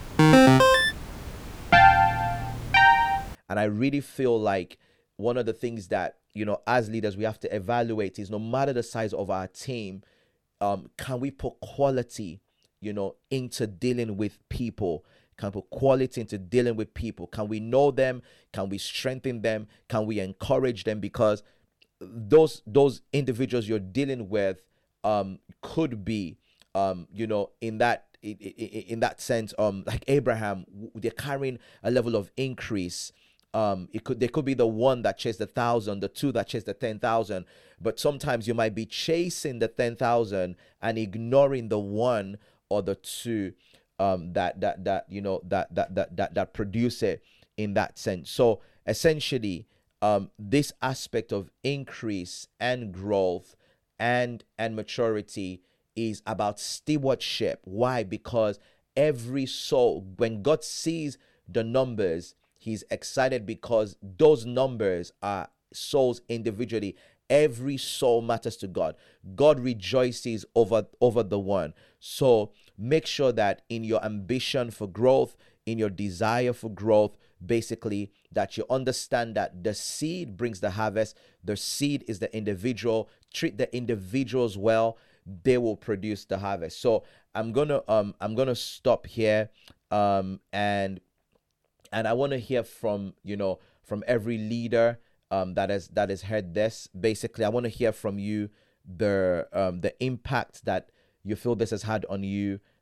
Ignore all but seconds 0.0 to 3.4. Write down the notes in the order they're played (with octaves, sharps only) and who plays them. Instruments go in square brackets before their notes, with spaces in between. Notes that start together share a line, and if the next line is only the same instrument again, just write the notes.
[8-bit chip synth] D#3
C4
C3
C5
A6
[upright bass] D#1 [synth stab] F5 G5 A5
[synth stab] G5 A#5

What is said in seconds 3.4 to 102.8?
And i really feel like one of the things that you know as leaders we have to evaluate is no matter the size of our team um, can we put quality you know into dealing with people? Can put quality into dealing with people? Can we know them? Can we strengthen them? Can we encourage them? Because those those individuals you're dealing with um could be um you know in that in, in that sense um like abraham they're carrying a level of increase um, it could there could be the one that chased the thousand, the two that chased the ten thousand, but sometimes you might be chasing the ten thousand and ignoring the one or the two um, that that that you know that that that that that produce it in that sense. So essentially, um, this aspect of increase and growth and and maturity is about stewardship. Why? Because every soul, when God sees the numbers He's excited because those numbers are souls individually. Every soul matters to God. God rejoices over over the one. So make sure that in your ambition for growth, in your desire for growth, basically that you understand that the seed brings the harvest. The seed is the individual. Treat the individuals well, they will produce the harvest. So I'm gonna um I'm gonna stop here um and and I want to hear from you know from every leader um, that has that has heard this. Basically, I want to hear from you the um, the impact that you feel this has had on you,